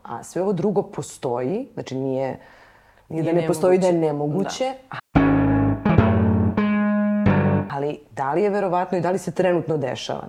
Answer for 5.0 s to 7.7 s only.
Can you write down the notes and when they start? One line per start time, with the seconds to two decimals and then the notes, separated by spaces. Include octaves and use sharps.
5.15 G#1 G#2 C#4
5.85 E3 G#3
5.98 F#2 A2 A3
6.57 G#3
7.26 G2 D3 F#3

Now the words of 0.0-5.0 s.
A sve ovo drugo postoji, znači nije Nije da ne postoji da je nemoguće, da.